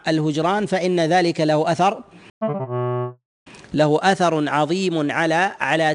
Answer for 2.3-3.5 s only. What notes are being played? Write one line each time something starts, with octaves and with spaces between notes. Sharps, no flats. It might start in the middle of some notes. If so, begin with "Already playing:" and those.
A3
D3
G3
C3
B2